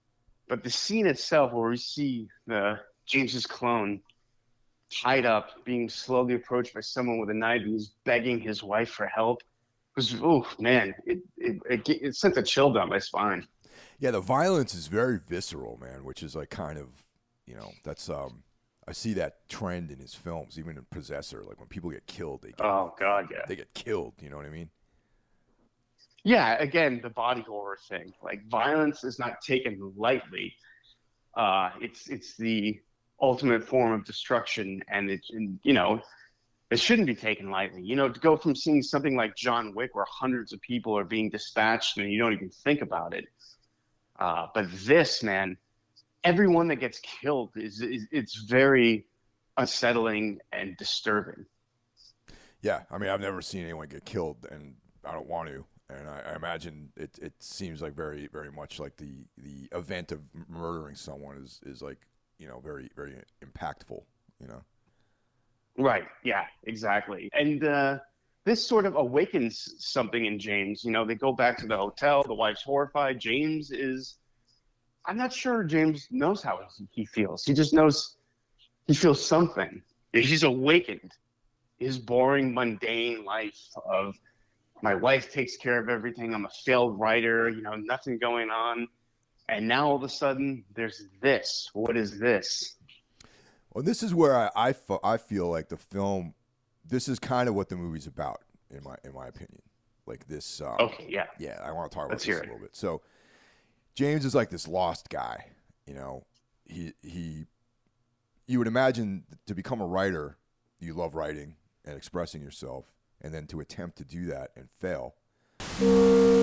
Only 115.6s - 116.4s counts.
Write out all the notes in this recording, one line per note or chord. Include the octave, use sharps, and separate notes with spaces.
G3 C4 A#4